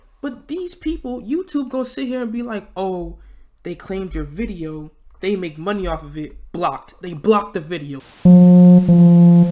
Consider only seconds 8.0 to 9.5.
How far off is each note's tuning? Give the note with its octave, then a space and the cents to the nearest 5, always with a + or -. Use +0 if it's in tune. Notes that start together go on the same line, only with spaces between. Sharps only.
F3 +40
F3 -20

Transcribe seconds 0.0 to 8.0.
But these people, YouTube gonna sit here and be like, oh, they claimed your video. They make money off of it. Blocked. They block the video.